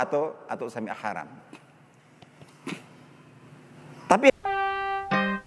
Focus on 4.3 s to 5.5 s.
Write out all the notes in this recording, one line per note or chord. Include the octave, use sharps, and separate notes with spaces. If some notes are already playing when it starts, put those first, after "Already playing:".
G4 G5
G3 C5 D#5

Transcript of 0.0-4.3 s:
atau atau sami haram. Tapi